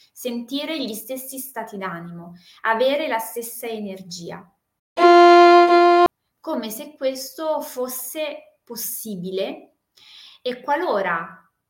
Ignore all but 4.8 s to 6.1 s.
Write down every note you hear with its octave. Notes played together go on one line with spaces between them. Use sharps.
F4
F4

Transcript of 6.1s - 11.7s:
come se questo fosse possibile. E qualora